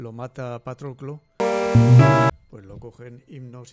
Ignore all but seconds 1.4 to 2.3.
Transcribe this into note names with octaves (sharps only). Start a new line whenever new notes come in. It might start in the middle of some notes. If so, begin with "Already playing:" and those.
Already playing: G3 A#3
A#2
B2
C#3 C#4 E4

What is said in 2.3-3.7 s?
pues lo cogen himnos